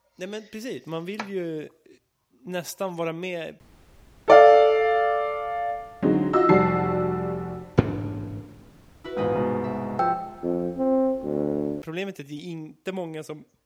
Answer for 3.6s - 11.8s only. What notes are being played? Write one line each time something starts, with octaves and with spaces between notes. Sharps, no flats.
A4 D5 F5
D3 F#3 G#3 C4 D#4
F4 F#4 D#5 E6
F1 G3 F#4 A5 C7
A1 G#2 B2 D4
E4 F#4 B4
A#1 E2 G#2 G#4 D#5 B5
C2 G#2 B2
E5
F3 G5 E6
F2
C4
D2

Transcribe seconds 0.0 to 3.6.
Nej men precis, man vill ju nästan vara med.